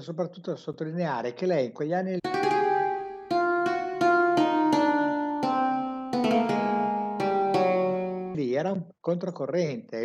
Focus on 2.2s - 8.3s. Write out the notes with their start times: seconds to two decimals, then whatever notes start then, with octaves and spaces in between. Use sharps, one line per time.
2.24 F#4
2.34 G4
2.43 G#4
2.51 G4
3.31 F4
3.66 F#4
4.01 F4
4.37 D#4
4.73 D4
5.43 C4
6.13 B3
6.24 A3
6.31 A#3
6.49 G#3
7.20 G3
7.54 F#3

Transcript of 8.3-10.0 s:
lì era un controcorrente,